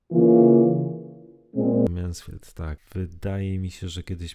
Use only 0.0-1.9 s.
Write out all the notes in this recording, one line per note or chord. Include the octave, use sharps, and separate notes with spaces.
C#3 E3 A#3 F4
A#2 G#3 C4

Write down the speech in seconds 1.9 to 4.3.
Mansfield, tak. Wydaje mi się, że kiedyś